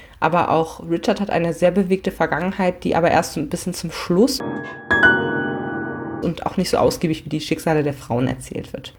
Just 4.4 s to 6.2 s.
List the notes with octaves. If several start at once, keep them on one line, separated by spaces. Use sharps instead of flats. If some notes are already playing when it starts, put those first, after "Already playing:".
Already playing: G#6
G#6
F#6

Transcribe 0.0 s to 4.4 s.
Aber auch Richard hat eine sehr bewegte Vergangenheit, die aber erst ein bisschen zum Schluss